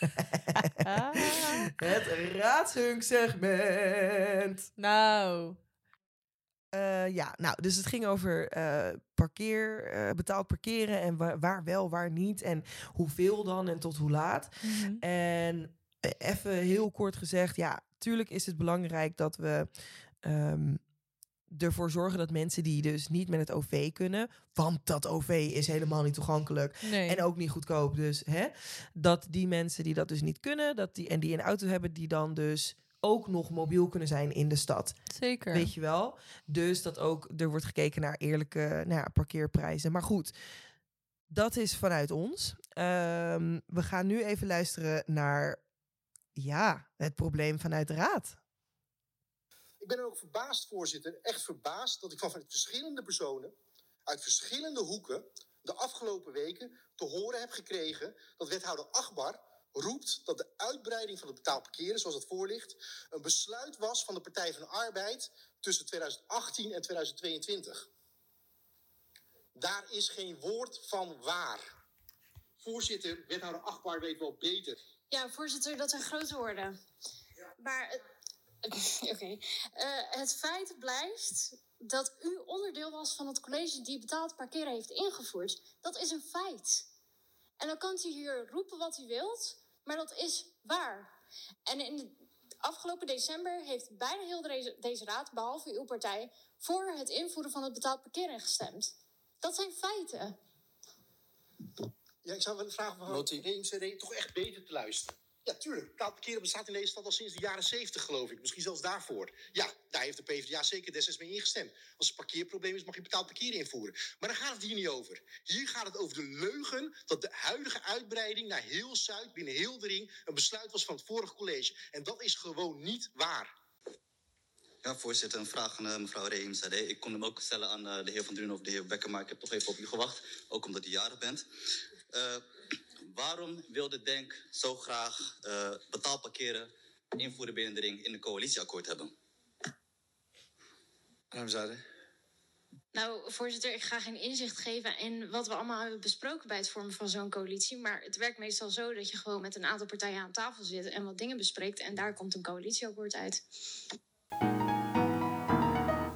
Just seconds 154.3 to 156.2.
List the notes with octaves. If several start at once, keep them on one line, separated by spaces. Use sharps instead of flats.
G#5
A#2 G#3 D#4 F#5
A#5
G#5
G#2 E3 B3 A#5
B5
E1 E2 D#3 A#3 B5
A#5
F#5
D#5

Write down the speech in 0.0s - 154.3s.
Ah. Het raadshunk-segment. Nou, Eh, ja, nou, dus het ging over eh, parkeer, eh, betaald parkeren en wa- waar wel, waar niet en hoeveel dan en tot hoe laat. mhm. En even heel kort gezegd, ja, tuurlijk is het belangrijk dat we ehm, ervoor zorgen dat mensen die dus niet met het OV kunnen, want dat OV is helemaal niet toegankelijk nee. en ook niet goedkoop, dus hè, dat die mensen die dat dus niet kunnen, dat die en die een auto hebben, die dan dus ook nog mobiel kunnen zijn in de stad. Zeker. Weet je wel? Dus dat ook er wordt gekeken naar eerlijke nou ja, parkeerprijzen. Maar goed, dat is vanuit ons. Ehm, we gaan nu even luisteren naar ja, het probleem vanuit de raad. Ik ben er ook verbaasd, voorzitter, echt verbaasd dat ik van verschillende personen uit verschillende hoeken de afgelopen weken te horen heb gekregen dat wethouder Akbar roept dat de uitbreiding van het betaald parkeren, zoals het voor ligt, een besluit was van de Partij van de Arbeid tussen 2018 en 2022. Daar is geen woord van waar. Voorzitter, wethouder Akbar weet wel beter. Ja, voorzitter, dat zijn grote woorden. Maar, het- oké. Eh, het feit blijft dat u onderdeel was van het college die betaald parkeren heeft ingevoerd. Dat is een feit. En dan kan u hier roepen wat u wilt, maar dat is waar. En in de afgelopen december heeft bijna heel deze, raad, behalve uw partij, voor het invoeren van het betaald parkeren gestemd. Dat zijn feiten. Ja, ik zou willen vragen van. DMCD toch echt beter te luisteren. Ja, tuurlijk. Betaald parkeren bestaat in deze stad al sinds de jaren 70, geloof ik. Misschien zelfs daarvoor. Ja, daar heeft de PvdA zeker destijds mee ingestemd. Als er parkeerprobleem is, mag je betaald parkeren invoeren. Maar daar gaat het hier niet over. Hier gaat het over de leugen dat de huidige uitbreiding naar heel Zuid, binnen heel de ring, een besluit was van het vorige college. En dat is gewoon niet waar. Ja, voorzitter, een vraag aan eh, mevrouw Reemzade. Ik kon hem ook stellen aan eh, de heer Van Drunen of de heer Becker, maar ik heb toch even op u gewacht. Ook omdat u jarig bent. Eh, waarom wilde Denk zo graag eh betaald parkeren invoeren binnen de ring in een coalitieakkoord hebben? Reemzade. Nou, voorzitter, ik ga geen inzicht geven in wat we allemaal hebben besproken bij het vormen van zo'n coalitie. Maar het werkt meestal zo dat je gewoon met een aantal partijen aan tafel zit en wat dingen bespreekt. En daar komt een coalitieakkoord uit.